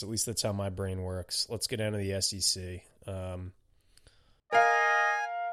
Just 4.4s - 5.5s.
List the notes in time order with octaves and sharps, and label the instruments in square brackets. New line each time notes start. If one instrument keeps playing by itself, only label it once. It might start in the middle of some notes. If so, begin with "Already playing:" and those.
[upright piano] A#4 F5 [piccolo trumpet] D#5 [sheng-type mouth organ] G#5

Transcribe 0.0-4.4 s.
At least that's how my brain works. Let's get down to the SEC. Um,